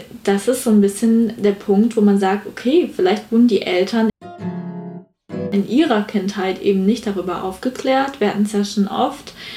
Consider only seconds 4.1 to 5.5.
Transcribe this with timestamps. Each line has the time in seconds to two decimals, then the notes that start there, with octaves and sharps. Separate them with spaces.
4.21 F4 D#5 F5
4.38 C#3 F3 F#3 G#3 A3
5.29 G2 E3 F#3 B3 E4